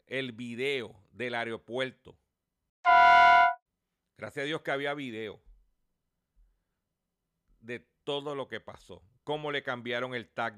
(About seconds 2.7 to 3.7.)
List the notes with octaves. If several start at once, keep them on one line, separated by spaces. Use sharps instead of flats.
F5 F#5 B5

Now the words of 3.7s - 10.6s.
Gracias a Dios que había video de todo lo que pasó. Cómo le cambiaron el tag